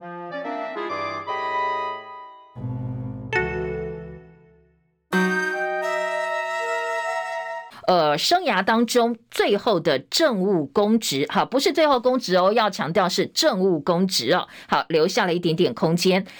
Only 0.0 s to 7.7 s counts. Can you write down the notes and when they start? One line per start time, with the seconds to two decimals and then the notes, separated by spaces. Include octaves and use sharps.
0.01 F3
0.31 C#4 D5
0.45 A#3 C4 D4 E5
0.76 G#3 E4 F4 G#4
0.90 G2 E3 G#4 D5 C6 D6
1.28 A2 G4 G#4 D#5 B5
2.55 G#1 B2
3.33 C#2 E3 F#4 A4
5.13 F#3 D#4 G6
5.53 D#5 G5
5.82 E5 A#5
6.60 A#4
7.05 F#5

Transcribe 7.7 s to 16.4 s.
呃生涯当中最后的政务公职，好，不是最后公职哦，要强调是政务公职哦，好，留下了一点点空间。